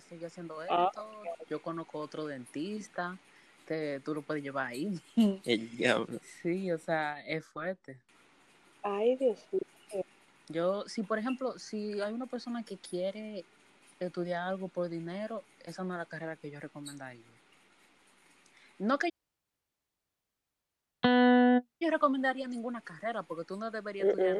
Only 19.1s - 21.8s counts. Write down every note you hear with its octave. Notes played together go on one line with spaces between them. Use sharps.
B3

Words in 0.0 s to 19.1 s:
seguir haciendo Ah. esto. Yo conozco otro dentista que tú lo puedes llevar ahí. El diablo. Sí, o sea, es fuerte. Ay, Dios mío. Yo, si por ejemplo, si hay una persona que quiere estudiar algo por dinero, esa no es la carrera que yo recomendaría. No que